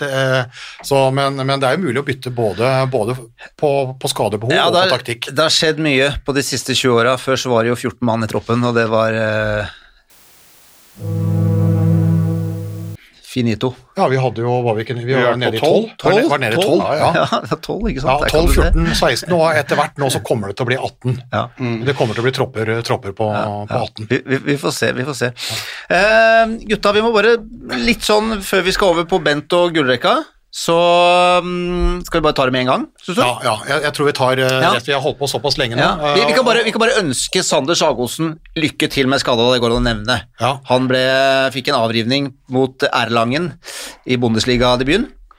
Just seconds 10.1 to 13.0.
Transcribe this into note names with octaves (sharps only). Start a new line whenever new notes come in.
G#2 E3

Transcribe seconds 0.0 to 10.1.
Eh, Så, men, men det er jo mulig å bytte både, både på, på skadebehov Ja, og på taktikk. det har skjedd mye på de siste 20 åra. Før så var det jo 14 mann i troppen, og det var eh,